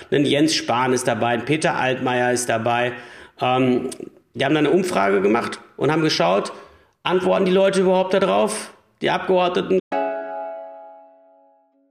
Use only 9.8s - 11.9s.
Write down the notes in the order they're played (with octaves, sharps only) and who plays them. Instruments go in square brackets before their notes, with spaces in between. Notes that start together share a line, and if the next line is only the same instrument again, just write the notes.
[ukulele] C#4 G#4 E5 F#5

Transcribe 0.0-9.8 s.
Ein Jens Spahn ist dabei, ein Peter Altmaier ist dabei. Ähm, die haben dann eine Umfrage gemacht und haben geschaut, antworten die Leute überhaupt darauf, die Abgeordneten?